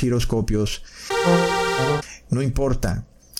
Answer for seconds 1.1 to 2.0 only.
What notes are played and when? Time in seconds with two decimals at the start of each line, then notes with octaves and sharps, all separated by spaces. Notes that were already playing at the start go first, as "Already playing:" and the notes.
Already playing: G4 A#4
1.25 F3
1.78 C3
1.86 D3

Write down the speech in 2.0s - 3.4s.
no importa